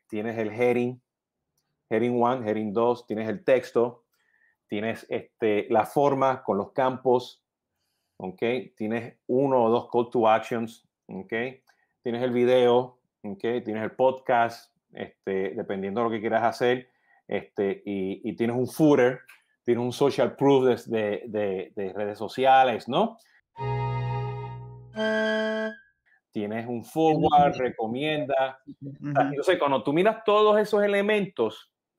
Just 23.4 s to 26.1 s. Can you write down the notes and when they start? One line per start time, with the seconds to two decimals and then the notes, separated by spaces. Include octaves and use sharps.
23.57 B1 G#4 A#5
24.96 A3 G6 G#6